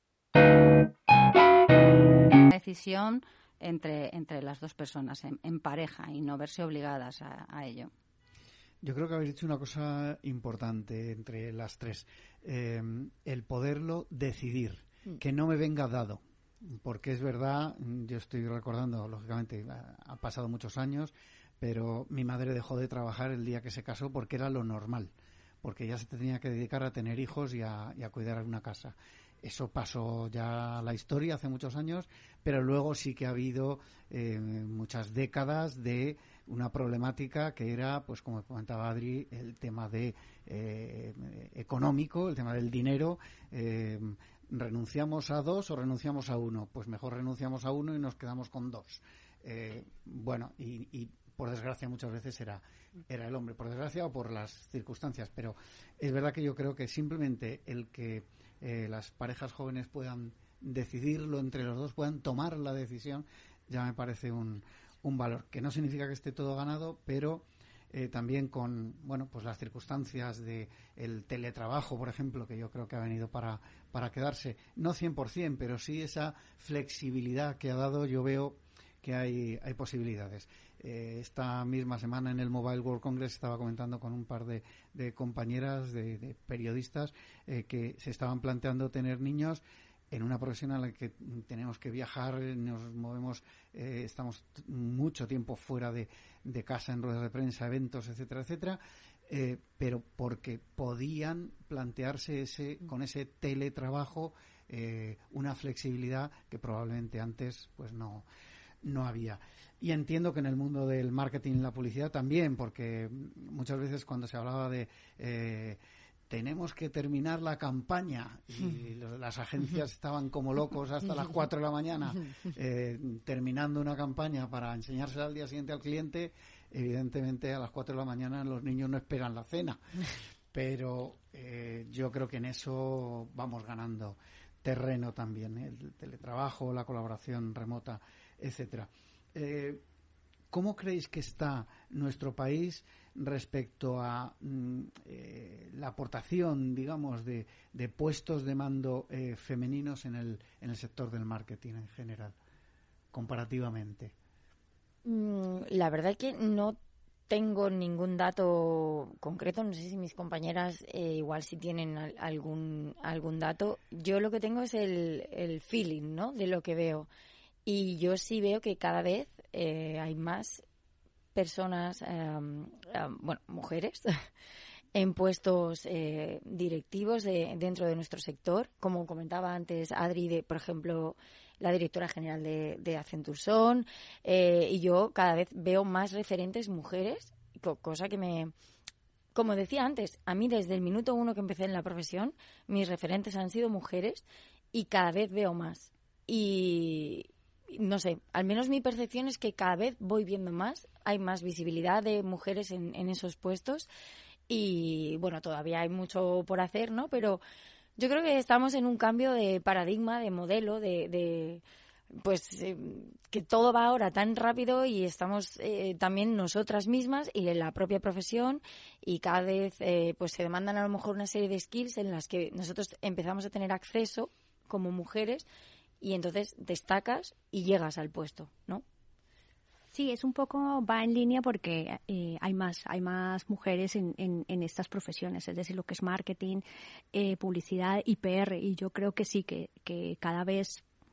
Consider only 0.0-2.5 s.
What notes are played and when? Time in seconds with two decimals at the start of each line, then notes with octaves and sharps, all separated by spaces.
0.35 D2 D#4 B4 F5 A#5
1.09 C2 A#2 G#5
1.35 F#4 F5 G#5 B5
1.69 E2 C3 E3 D#4 B4 D#5
2.32 C#3 C#4 G5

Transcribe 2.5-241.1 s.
decisión entre, entre las dos personas en, pareja y no verse obligadas a, ello. Yo creo que habéis dicho una cosa importante entre las tres, eh, el poderlo decidir, mm. que no me venga dado, porque es verdad, yo estoy recordando, lógicamente, ha pasado muchos años, pero mi madre dejó de trabajar el día que se casó porque era lo normal, porque ya se tenía que dedicar a tener hijos y a, y a cuidar una casa. Eso pasó ya a la historia hace muchos años, pero luego sí que ha habido eh, muchas décadas de una problemática que era, pues como comentaba Adri, el tema de eh, económico, el tema del dinero. Eh, ¿Renunciamos a dos o renunciamos a uno? Pues mejor renunciamos a uno y nos quedamos con dos. Eh, bueno, y, y por desgracia muchas veces era, era el hombre, por desgracia o por las circunstancias, pero es verdad que yo creo que simplemente el que eh, las parejas jóvenes puedan decidirlo entre los dos, puedan tomar la decisión, ya me parece un, un valor, que no significa que esté todo ganado, pero eh, también con bueno pues las circunstancias de el teletrabajo por ejemplo que yo creo que ha venido para para quedarse no 100% pero sí esa flexibilidad que ha dado yo veo que hay, hay posibilidades. Eh, esta misma semana en el Mobile World Congress estaba comentando con un par de, de compañeras, de, de periodistas, eh, que se estaban planteando tener niños en una profesión en la que tenemos que viajar, nos movemos, eh, estamos mucho tiempo fuera de, de, casa en ruedas de prensa, eventos, etcétera, etcétera, eh, pero porque podían plantearse ese, con ese teletrabajo eh, una flexibilidad que probablemente antes pues no, no había. Y entiendo que en el mundo del marketing y la publicidad también, porque muchas veces cuando se hablaba de eh, tenemos que terminar la campaña y las agencias estaban como locos hasta las 4 de la mañana eh, terminando una campaña para enseñársela al día siguiente al cliente, evidentemente a las 4 de la mañana los niños no esperan la cena. Pero eh, yo creo que en eso vamos ganando terreno también, ¿eh? el teletrabajo, la colaboración remota, etcétera. ¿Cómo creéis que está nuestro país respecto a mm, eh, la aportación, digamos, de, de, puestos de mando eh, femeninos en el, en el sector del marketing en general, comparativamente? Mm, la verdad es que no tengo ningún dato concreto, no sé si mis compañeras eh, igual si tienen al, algún, algún dato. Yo lo que tengo es el, el feeling, ¿no? De lo que veo. Y yo sí veo que cada vez eh, hay más personas, eh, eh, bueno, mujeres, en puestos eh, directivos de, dentro de nuestro sector, como comentaba antes Adri, de, por ejemplo, la directora general de, de Accenture eh, y yo cada vez veo más referentes mujeres, cosa que me, como decía antes, a mí desde el minuto uno que empecé en la profesión, mis referentes han sido mujeres y cada vez veo más. Y no sé, al menos mi percepción es que cada vez voy viendo más, hay más visibilidad de mujeres en, en esos puestos y bueno, todavía hay mucho por hacer, ¿no? Pero yo creo que estamos en un cambio de paradigma, de modelo, de, de pues eh, que todo va ahora tan rápido y estamos eh, también nosotras mismas y en la propia profesión y cada vez eh, pues se demandan a lo mejor una serie de skills en las que nosotros empezamos a tener acceso como mujeres y entonces destacas y llegas al puesto, ¿no? Sí, es un poco, va en línea porque eh, hay más, hay más mujeres en, en, estas profesiones, es decir, lo que es marketing, eh, publicidad y PR. Y yo creo que sí, que, que cada vez